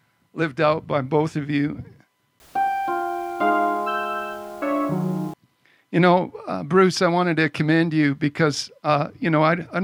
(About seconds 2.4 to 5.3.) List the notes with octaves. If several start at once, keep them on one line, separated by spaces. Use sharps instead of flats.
G5
F4
G#3 D#4 F5
E6 G6
D4 C#5 E5
D#3 F#3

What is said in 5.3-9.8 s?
You know, uh, Bruce, I wanted to commend you because, uh, you know, I, am